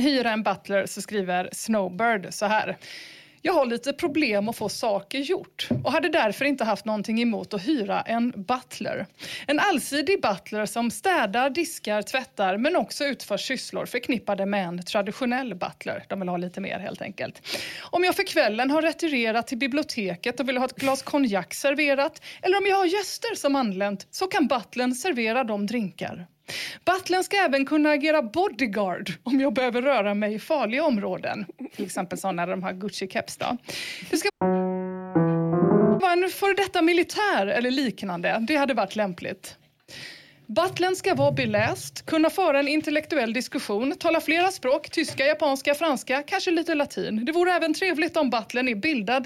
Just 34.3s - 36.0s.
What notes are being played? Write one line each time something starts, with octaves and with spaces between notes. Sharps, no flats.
F#3
E3
F3
G3
G#3
A3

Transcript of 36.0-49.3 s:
vara en före detta militär eller liknande. Det hade varit lämpligt. Butlern ska vara beläst, kunna föra en intellektuell diskussion, tala flera språk, tyska, japanska, franska, kanske lite latin. Det vore även trevligt om butlern är bildad